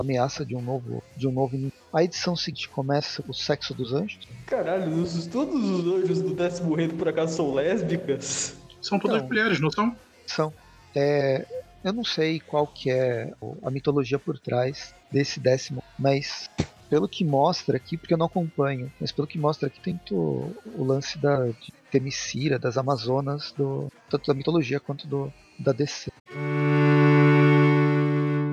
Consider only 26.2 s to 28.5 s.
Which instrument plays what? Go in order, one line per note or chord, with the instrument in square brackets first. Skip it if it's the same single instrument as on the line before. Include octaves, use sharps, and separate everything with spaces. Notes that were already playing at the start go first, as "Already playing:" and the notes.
[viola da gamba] D3 F#4